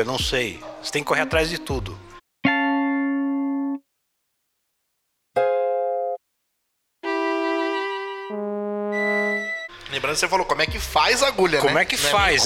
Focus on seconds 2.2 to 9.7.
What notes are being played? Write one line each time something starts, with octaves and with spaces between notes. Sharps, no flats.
C#4 F5 A5
G#4 C5 F5 G#5
E4 G4 B5
G#3
E5 B6